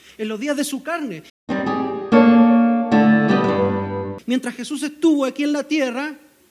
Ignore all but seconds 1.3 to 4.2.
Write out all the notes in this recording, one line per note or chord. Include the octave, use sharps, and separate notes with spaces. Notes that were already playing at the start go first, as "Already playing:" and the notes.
G3 C4 D#4
G4 G#4
A#3 D4 A4 C#5
D3 A3 E4
G3 B3 G4 B4 D#5
G2 B4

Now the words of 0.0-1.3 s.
En los días de su carne.